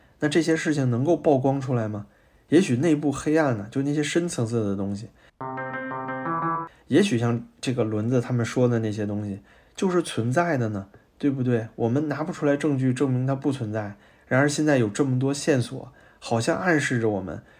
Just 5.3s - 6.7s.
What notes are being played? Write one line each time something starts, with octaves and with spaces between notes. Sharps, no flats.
C3
C4
C4
C3
C4
E3
E3